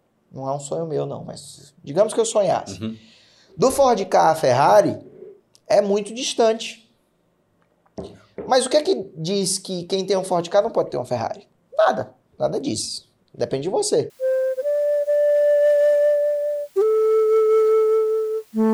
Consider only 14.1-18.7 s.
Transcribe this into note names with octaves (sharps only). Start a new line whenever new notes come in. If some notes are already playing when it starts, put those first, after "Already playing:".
C5
C5
D5
D5
G4
A4
A3